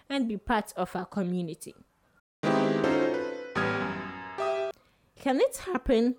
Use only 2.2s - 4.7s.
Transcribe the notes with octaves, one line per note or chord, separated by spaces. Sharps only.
D#3 G#3 B3 C4 E4 G4
C#4 D#4 F4 F#4 A4 C5
B4
A1 G3 B3 D#6 F6 G#6
F#2
G4 E5 D#6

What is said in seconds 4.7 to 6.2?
Can it happen?